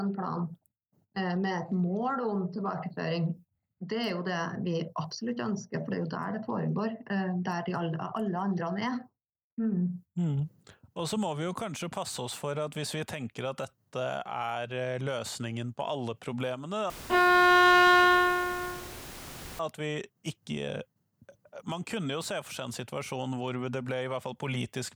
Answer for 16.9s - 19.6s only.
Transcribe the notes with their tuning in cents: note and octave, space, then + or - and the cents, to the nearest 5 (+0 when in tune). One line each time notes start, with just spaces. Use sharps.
F4 +45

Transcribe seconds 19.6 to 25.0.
at vi ikke Man kunne jo se for seg en situasjon hvor det ble i hvert fall politisk